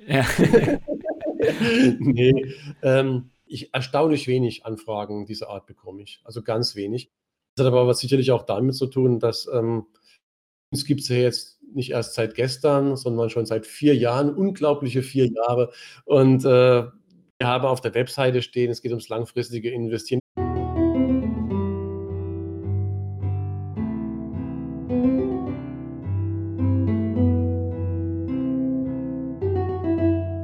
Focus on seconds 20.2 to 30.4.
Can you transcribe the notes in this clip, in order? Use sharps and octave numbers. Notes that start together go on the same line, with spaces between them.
E2 B2 F#4
F#4
E4
E2 B2 C4
C4
A3
A3
F#2 E3 G3
F#2 E3
G2 D3
G2 D3
D2 C3 E3 A3
D2 C3 E3
D2 C3 E3 B3
C4
G4
F#4
D2 C3 E3 D4
G2 E3
G2 E3 C4
A3
F#2 E3 B3
F#2 E3
D2 C3 E3 C4
D2 C3 E3
F#2 D3 G4
F#4
F#4
E4
F#2 D3 E4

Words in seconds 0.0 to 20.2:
Ja. nee, ähm, ich erstaunlich wenig Anfragen dieser Art bekomme ich. Also ganz wenig. Das hat aber was sicherlich auch damit zu tun, dass ähm, uns gibt es ja jetzt nicht erst seit gestern, sondern schon seit vier Jahren, unglaubliche vier Jahre. Und äh, wir haben auf der Webseite stehen, es geht ums langfristige Investieren.